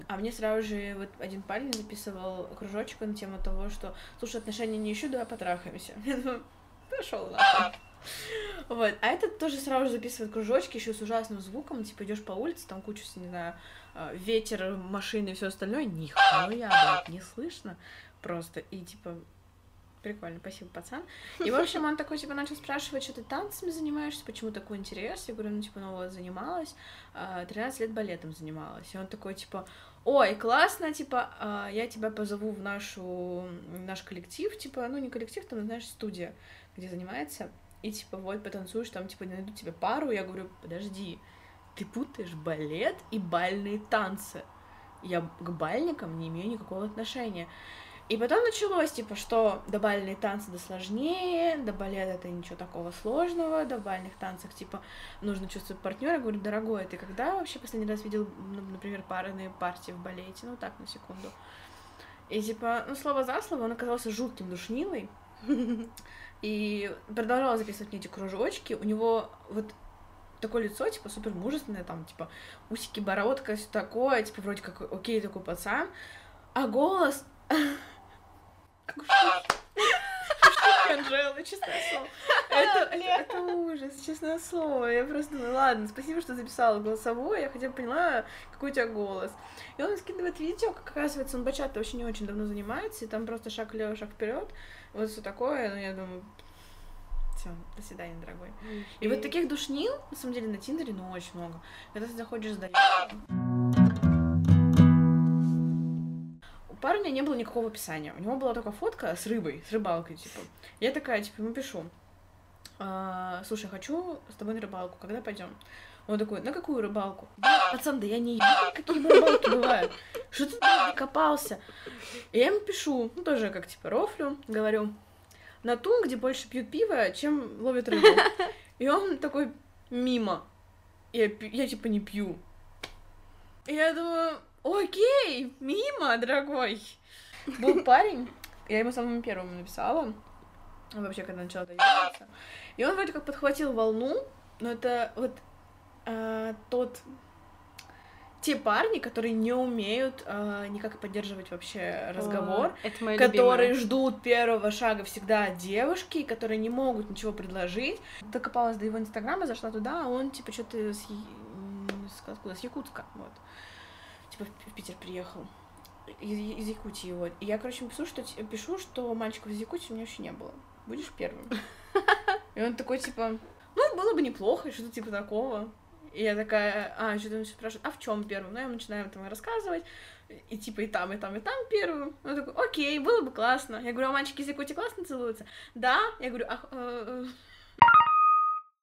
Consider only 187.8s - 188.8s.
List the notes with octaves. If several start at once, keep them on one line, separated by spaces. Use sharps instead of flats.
A#5
F6
D#6
A#5
D#6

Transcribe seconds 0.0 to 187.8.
А мне сразу же вот один парень записывал кружочек на тему того, что слушай, отношения не ищу, давай потрахаемся. Пошел нахуй. Вот. А этот тоже сразу же записывает кружочки, еще с ужасным звуком. Типа идешь по улице, там куча, не знаю, э, ветер, машины и все остальное. Нихуя, блядь, не слышно просто. И типа прикольно, спасибо, пацан. И, в общем, он такой, типа, начал спрашивать, что ты танцами занимаешься, почему такой интерес? Я говорю, ну, типа, ну, вот, занималась, 13 а, лет балетом занималась. И он такой, типа, ой, классно, типа, а, я тебя позову в нашу, наш коллектив, типа, ну, не коллектив, там, знаешь, студия, где занимается, и, типа, вот, потанцуешь, там, типа, найду тебе пару, я говорю, подожди, ты путаешь балет и бальные танцы. Я к бальникам не имею никакого отношения. И потом началось, типа, что до бальные танцы да сложнее, до балета это ничего такого сложного, до бальных танцах, типа, нужно чувствовать партнера. Говорю, дорогой, ты когда вообще последний раз видел, ну, например, парные партии в балете? Ну, так, на секунду. И, типа, ну, слово за слово, он оказался жутким душнилой. И продолжала записывать мне эти кружочки. У него вот такое лицо, типа, супер мужественное, там, типа, усики, бородка, все такое, типа, вроде как, окей, такой пацан. А голос Анжела, честное слово. Это, это ужас, честное слово. Я просто думаю, ладно, спасибо, что записала голосовое, я хотя бы поняла, какой у тебя голос. И он скидывает видео, как оказывается, он бачат очень и очень давно занимается, и там просто шаг влево, шаг вперед, вот все такое, ну я думаю, все, до свидания, дорогой. И, и вот таких душнил, на самом деле, на Тиндере, ну, очень много. Когда ты заходишь с парня не было никакого описания. У него была только фотка с рыбой, с рыбалкой, типа. Я такая, типа, ему пишу. а, слушай, хочу с тобой на рыбалку, когда пойдем? Он такой, на какую рыбалку? Пацан, да я не ебал, какие рыбалки бывают. Что ты там копался? И я ему пишу, ну тоже как типа рофлю, говорю, на ту, где больше пьют пиво, чем ловят рыбу. И он такой, мимо. Я, я типа не пью. И я думаю, окей, мимо, дорогой. Был парень, я ему самому первому написала, вообще, когда начала довериться. И он вроде как подхватил волну, но это вот э, тот те парни, которые не умеют э, никак поддерживать вообще разговор, О, которые любимая. ждут первого шага всегда девушки, которые не могут ничего предложить. Докопалась до его инстаграма, зашла туда, а он типа что-то с, с, откуда? с Якутска, вот. Типа в, Питер приехал. Из, из Якутии, вот. И я, короче, пишу, что, пишу, что мальчиков из Якутии у меня вообще не было. Будешь первым? И он такой, типа, ну, было бы неплохо, что-то типа такого. И я такая, а, что-то он спрашивает, а в чем первым? Ну, я начинаю там рассказывать, и типа и там, и там, и там первым. Он такой, окей, было бы классно. Я говорю, а мальчики из Якутии классно целуются? Да. Я говорю, а, э, э,